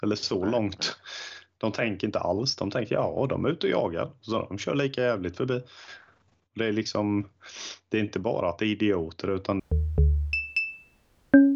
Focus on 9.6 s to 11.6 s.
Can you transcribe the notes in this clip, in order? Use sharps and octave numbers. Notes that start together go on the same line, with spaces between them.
D#2
D2
E7
E7
C#4